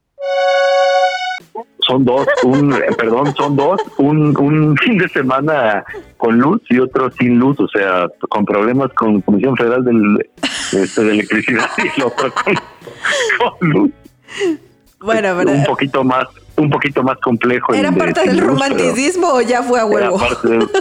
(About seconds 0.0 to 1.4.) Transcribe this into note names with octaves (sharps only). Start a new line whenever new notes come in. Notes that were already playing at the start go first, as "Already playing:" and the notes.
C#5 F#5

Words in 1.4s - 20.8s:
Son dos, un, eh, perdón, son dos, un, un fin de semana con luz y otro sin luz, o sea, con problemas con Comisión Federal del, este, de Electricidad y el otro con, con luz. Bueno, ¿verdad? Un poquito más un poquito más complejo. ¿Era parte del romanticismo o ya fue a huevo?